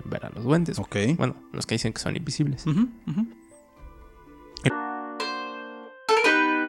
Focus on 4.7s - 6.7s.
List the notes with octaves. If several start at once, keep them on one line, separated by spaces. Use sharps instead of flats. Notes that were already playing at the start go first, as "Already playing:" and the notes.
Already playing: A#3 D4 F#4
C5
A4
A#4
B3 D#4 G4 B4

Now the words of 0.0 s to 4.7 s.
ver a los duendes. Ok. Bueno, los que dicen que son invisibles. Ujú, ujú. Y